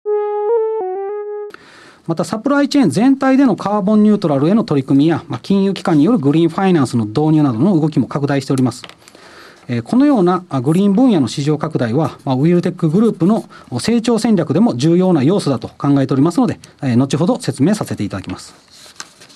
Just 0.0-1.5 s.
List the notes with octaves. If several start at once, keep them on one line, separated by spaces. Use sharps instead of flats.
G#4
A#4
A4
F#4
G4
G#4
G#4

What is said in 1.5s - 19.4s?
また、サプライチェーン全体でのカーボンニュートラルへの取り組みや、ま金融機関によるグリーンファイナンスの導入などの動きも拡大しております。このようなグリーン分野の市場拡大は、ウィルテックグループの成長戦略でも重要な要素だと考えておりますので、後ほど説明させていただきます。